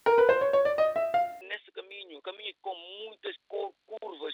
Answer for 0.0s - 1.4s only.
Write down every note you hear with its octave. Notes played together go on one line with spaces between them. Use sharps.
A#4
B4
C5
C#5
C#5
D5
D#5
E5
F5